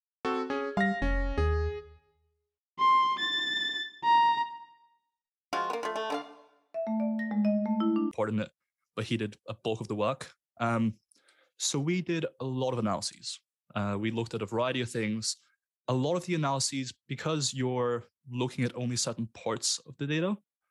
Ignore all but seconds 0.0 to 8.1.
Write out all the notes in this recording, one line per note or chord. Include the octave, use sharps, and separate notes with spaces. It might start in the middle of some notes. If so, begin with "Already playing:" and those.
C4 F#4 A4
C#4 G#4
G3 F5 A#6
F1 C#4
D#2 G#4
C6
A6
A#5
F3 G#3 F4 F#4
A#3 B3
F3 A3
A3
D3 D#4 F5
E5
A3
D5
A#6
G#3
D#5
A3
E4
D4